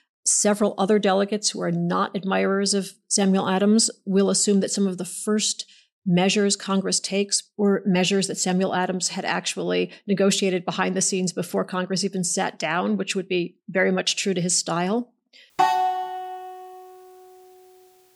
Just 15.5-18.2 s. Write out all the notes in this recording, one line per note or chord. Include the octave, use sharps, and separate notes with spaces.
F#4 F#5 G5 A5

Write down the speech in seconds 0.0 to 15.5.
Several other delegates who are not admirers of Samuel Adams will assume that some of the first measures Congress takes were measures that Samuel Adams had actually negotiated behind the scenes before Congress even sat down, which would be very much true to his style.